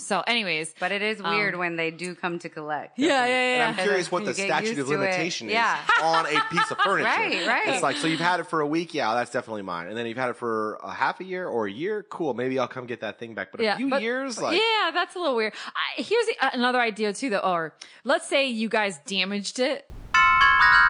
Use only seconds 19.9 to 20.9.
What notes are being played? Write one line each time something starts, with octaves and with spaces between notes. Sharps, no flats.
C6 E6 F6 A6 C#7 E7
C#6 G#6 A6 F#7
B5 C#6 D#6 F#6 G#6 A#6
F6 G6 G#6 F#7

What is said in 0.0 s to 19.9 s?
So anyways. But it is weird when they do come to collect. Um, Yeah, yeah, And. I'm curious what the statute of limitation is Yeah. on a piece of furniture. Right, right. It's like, so you've had it for a week, yeah, that's definitely mine. And then you've had it for a half a year or a year, cool, maybe I'll come get that thing back. But a few but- years, like, yeah, that's a little weird. I, here's the, uh, another idea too, though. Or let's say you guys damaged it.